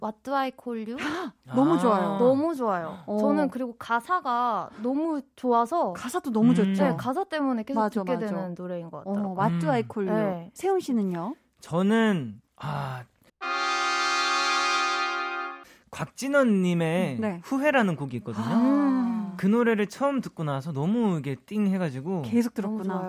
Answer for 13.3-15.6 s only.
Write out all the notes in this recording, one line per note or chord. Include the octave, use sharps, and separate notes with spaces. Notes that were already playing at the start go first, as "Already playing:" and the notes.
C#4 F4 G4 D#6